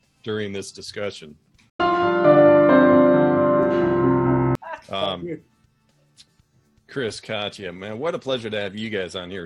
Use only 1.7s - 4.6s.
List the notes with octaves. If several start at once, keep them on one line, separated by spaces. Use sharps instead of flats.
F3 F4 F5
G2
D3 D4 D5
G2
F3 C4 C5
G2
D3
G2
F3
C2
C3
C2